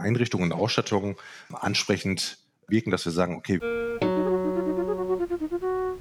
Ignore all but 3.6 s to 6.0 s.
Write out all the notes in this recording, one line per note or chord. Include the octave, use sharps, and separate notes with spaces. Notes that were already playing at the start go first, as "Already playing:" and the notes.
Already playing: A#3
F#3 D#4
D#4
G#4
F#4
D#4
F4
D#4
F4
G#4
F#4
F#4
F4
F4
D#4
F4
F#4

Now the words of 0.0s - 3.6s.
Einrichtung und Ausstattung ansprechend wirken, dass wir sagen, okay,